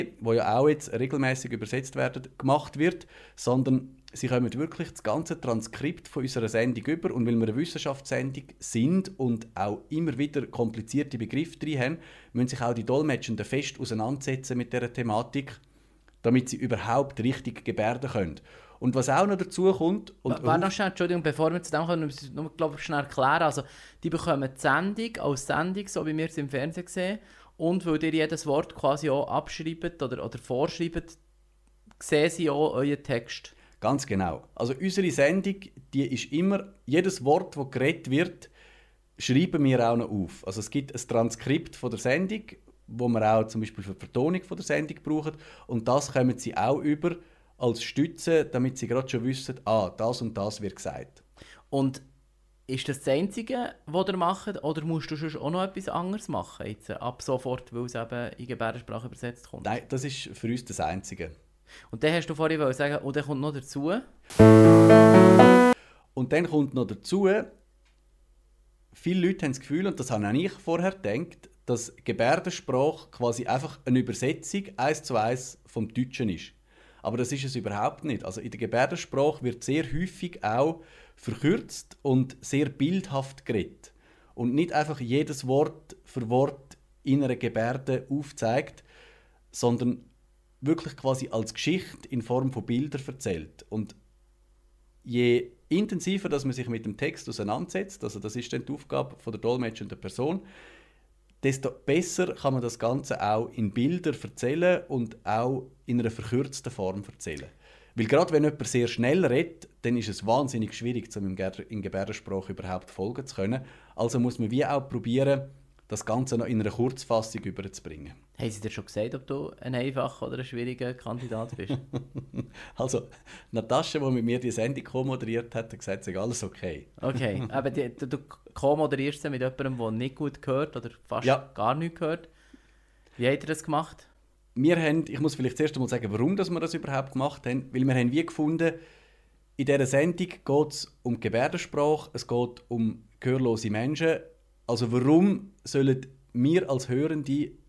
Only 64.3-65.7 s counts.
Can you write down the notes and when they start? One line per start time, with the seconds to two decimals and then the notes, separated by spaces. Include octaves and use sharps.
64.39 A2 A3
64.65 E3
64.90 A3
65.14 F#3
65.39 B3